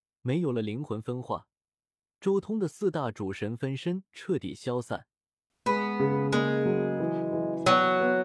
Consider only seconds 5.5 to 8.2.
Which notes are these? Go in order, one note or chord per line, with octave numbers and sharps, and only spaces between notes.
G#3 B3
C#3
G#3 A#3
F#3
E3
E3
F#3 B3
B3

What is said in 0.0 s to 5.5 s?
没有了灵魂分化，周通的四大主神分身彻底消散，